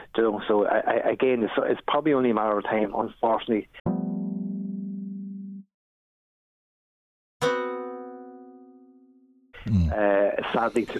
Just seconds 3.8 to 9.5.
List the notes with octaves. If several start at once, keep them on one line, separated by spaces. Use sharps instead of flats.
F3 G3 A3 B3
B3 C4 F#4